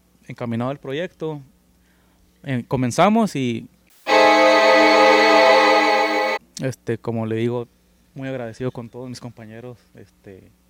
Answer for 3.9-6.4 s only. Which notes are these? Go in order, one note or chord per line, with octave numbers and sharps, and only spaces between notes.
A3 D#4 G#4 C5 B6 C#7